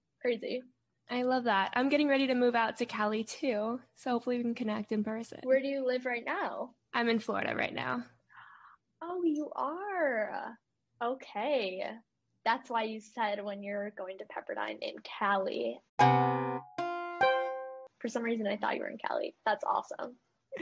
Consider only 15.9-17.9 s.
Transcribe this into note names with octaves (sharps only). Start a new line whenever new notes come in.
C3 B3 F#5 G#5
F4
C5 G5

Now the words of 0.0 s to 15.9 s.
crazy. I love that. I'm getting ready to move out to Cali too. So hopefully we can connect in person. Where do you live right now? I'm in Florida right now. Oh, you are. Okay. That's why you said when you're going to Pepperdine in Cali.